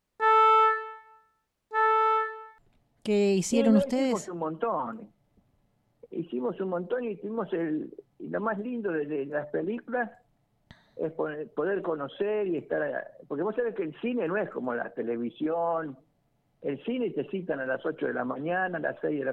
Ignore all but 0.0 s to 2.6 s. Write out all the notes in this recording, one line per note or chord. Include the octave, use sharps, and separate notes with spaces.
A4
A4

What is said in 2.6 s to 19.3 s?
Que hicieron ustedes. Hicimos un montón. Hicimos un montón y hicimos el. Y lo más lindo de, las películas es poder conocer y estar. Porque vos sabés que el cine no es como la televisión. El cine te citan a las 8 de la mañana, a las 6 de la